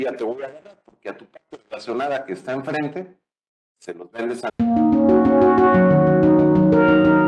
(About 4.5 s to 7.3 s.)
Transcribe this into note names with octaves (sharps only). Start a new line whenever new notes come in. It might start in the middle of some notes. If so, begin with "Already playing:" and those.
A#3
D#4
C#4
F#4
C#4
F#4
F#4
F#3
D#3
D#3
D#4
D#4
F#3
A#4
D#4
D#4